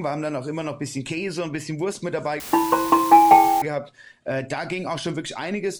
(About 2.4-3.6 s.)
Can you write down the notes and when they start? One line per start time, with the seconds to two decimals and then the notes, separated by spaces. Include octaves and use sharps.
2.53 E4 A5 B5
2.72 C5 A#5 C6
2.92 E4 A#5 C6
3.11 E4 G#5 A#5
3.31 G#4 G5 A5